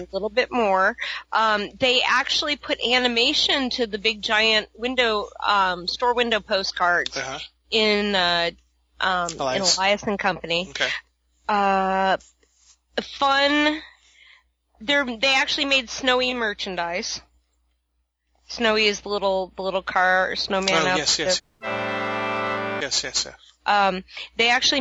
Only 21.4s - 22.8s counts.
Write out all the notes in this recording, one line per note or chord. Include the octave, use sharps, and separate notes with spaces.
A2 G3 D4 C5 E5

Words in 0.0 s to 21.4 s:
a little bit more. Um, they actually put animation to the big giant window um, store window postcards Uh huh. in uh, um, in Elias. Elias and Company. Okay. Uh, fun. They're, they actually made Snowy merchandise. Snowy is the little the little car snowman. oh yes, yes,